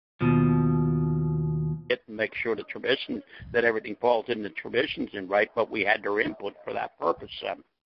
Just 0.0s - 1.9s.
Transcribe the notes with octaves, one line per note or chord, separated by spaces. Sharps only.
D#2 B2 F3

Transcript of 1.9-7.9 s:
it and make sure the tradition, that everything falls in the traditions and right, but we had their input for that purpose then.